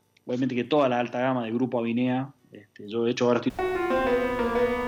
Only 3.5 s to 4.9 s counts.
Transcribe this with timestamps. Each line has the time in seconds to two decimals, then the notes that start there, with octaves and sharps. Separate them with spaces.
3.59 F#4
3.75 F4
3.90 C4
4.06 B3
4.39 A#3
4.55 B3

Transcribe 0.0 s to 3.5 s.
obviamente que toda la alta gama del grupo Avinea, este, yo de hecho ahora estoy